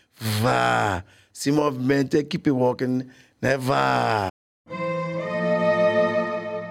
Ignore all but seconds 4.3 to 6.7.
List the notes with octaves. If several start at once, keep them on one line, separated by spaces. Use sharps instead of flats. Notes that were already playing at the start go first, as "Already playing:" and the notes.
E3 C5
A2 F3 A#3 A4 D#5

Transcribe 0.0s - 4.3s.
Vá, se movimente, keep walking, né? Vá.